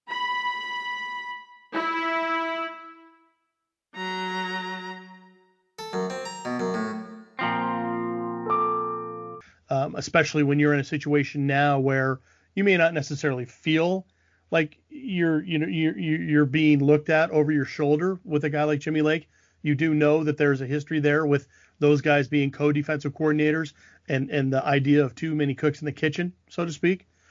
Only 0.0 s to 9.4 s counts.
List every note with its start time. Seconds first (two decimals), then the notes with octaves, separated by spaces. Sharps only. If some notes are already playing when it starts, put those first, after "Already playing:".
0.10 B5
1.74 E4
3.96 F#3 A#5
5.79 A4
5.93 F#2
6.10 C4
6.25 A#5
6.45 B2
6.60 F#2
6.74 A2
7.39 A#2 F3 C4
8.46 A4 D6